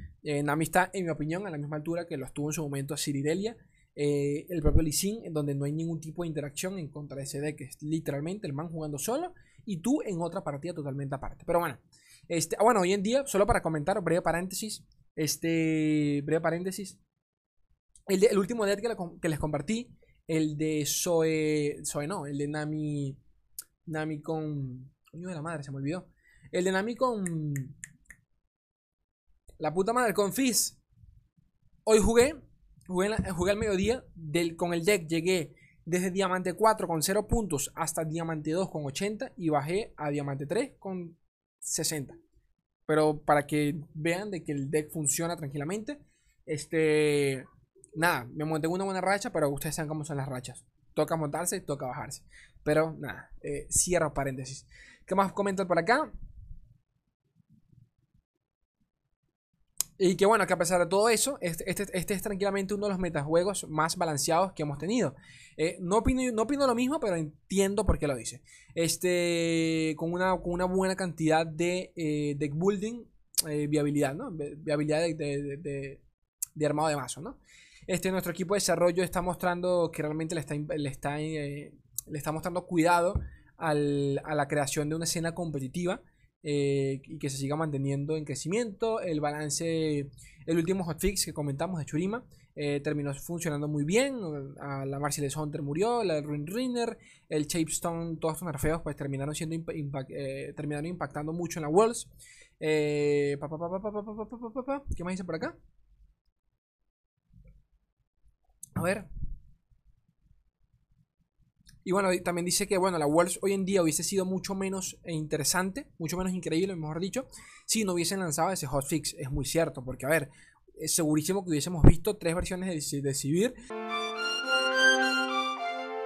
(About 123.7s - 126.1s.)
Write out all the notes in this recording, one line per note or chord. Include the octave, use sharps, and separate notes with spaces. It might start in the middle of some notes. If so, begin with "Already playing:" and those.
Already playing: A3 F4 A4
D6
F6
C4 G4 F6
G6
F6
D6
C4 A4 F5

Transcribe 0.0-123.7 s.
Nami está, en mi opinión, a la misma altura que lo estuvo en su momento Ciridelia. el propio Lee en donde no hay ningún tipo de interacción en contra de ese deck, es literalmente el man jugando solo y tú en otra partida totalmente aparte. Pero bueno, este, ah, bueno, hoy en día, solo para comentar, breve paréntesis, este, breve paréntesis, el, último deck que, les compartí, el de Zoe, Zoe no, el de Nami, Nami con, coño de la madre, se me olvidó, el de Nami con, la puta madre, con Fizz, hoy jugué, jugué, jugué al mediodía, del, con el deck llegué desde Diamante 4 con 0 puntos hasta Diamante 2 con 80 y bajé a Diamante 3 con 60. Pero para que vean de que el deck funciona tranquilamente, este, nada, me monté una buena racha, pero ustedes saben cómo son las rachas. Toca montarse toca bajarse. Pero nada, eh, cierro paréntesis. ¿Qué más comentan por acá? Y que bueno, que a pesar de todo eso, este, este, este, es tranquilamente uno de los metajuegos más balanceados que hemos tenido. Eh, no, opino, no opino lo mismo, pero entiendo por qué lo dice. Este, con una, con una buena cantidad de eh, deck building, eh, viabilidad, ¿no? Viabilidad de, de, armado de mazo, ¿no? Este, nuestro equipo de desarrollo está mostrando que realmente le está, le está, le está mostrando cuidado al, a la creación de una escena competitiva eh, y que se siga manteniendo en crecimiento. El balance, el último hotfix que comentamos de Churima eh, terminó funcionando muy bien. la Marcellus Hunter murió, la Ruin Rinner, el Chapestone, todos estos nerfeos pues terminaron siendo eh, terminaron impactando mucho en la Worlds. ¿Qué más dice por acá? A ver. Y bueno, también dice que bueno, la Worlds hoy en día hubiese sido mucho menos eh, interesante, mucho menos increíble, mejor dicho, si no hubiesen lanzado ese hotfix. Es muy cierto, porque a ver, es segurísimo que hubiésemos visto tres versiones de, de